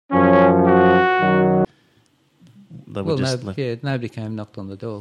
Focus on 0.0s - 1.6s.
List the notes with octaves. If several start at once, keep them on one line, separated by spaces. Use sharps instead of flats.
F#2 F3 C#4
F#4
F#2 D#3 F#3